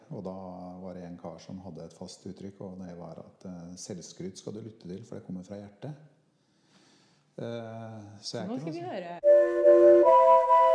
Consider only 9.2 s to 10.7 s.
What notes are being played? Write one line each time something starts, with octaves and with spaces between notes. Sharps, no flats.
F4 B4 D5
F4 B4 D5
C5 E5 B5
C5 E5 B5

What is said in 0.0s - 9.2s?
Og da var det en kar som hadde et fast uttrykk, og det var at eh, selvskryt skal du lytte til, for det kommer fra hjertet. Eh, så, jeg Nå skal vi høre.